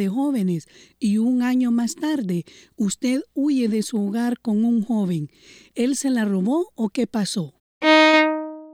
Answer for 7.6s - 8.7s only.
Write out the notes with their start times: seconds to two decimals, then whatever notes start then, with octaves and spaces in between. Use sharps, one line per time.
7.83 D#4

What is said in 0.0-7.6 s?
de jóvenes y un año más tarde usted huye de su hogar con un joven. ¿Él se la robó o qué pasó?